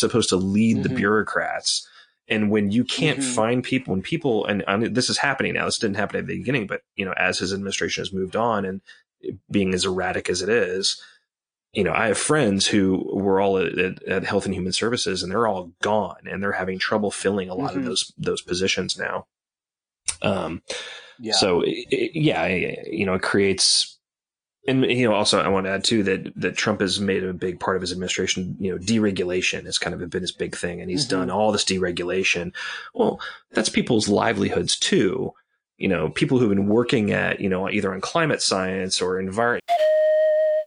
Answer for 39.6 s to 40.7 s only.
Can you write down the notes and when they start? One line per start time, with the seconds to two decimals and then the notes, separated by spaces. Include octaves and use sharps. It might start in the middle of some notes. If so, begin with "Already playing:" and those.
39.69 F5
39.78 D#5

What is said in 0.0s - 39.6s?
supposed to lead the Mhm. bureaucrats. And when you can't Mhm. find people, when people, and, and this is happening now, this didn't happen at the beginning, but you know, as his administration has moved on and being as erratic as it is, you know, I have friends who were all at, at, at Health and Human Services, and they're all gone, and they're having trouble filling a lot of Mhm. those those positions now. Um, yeah so it, it- yeah, it- you know, it creates, and you know, also I want to add too that that Trump has made a big part of his administration. You know, deregulation has kind of been his big thing, and he's Mhm. done all this deregulation. Well, that's people's livelihoods too. You know, people who've been working at you know either on climate science or envir,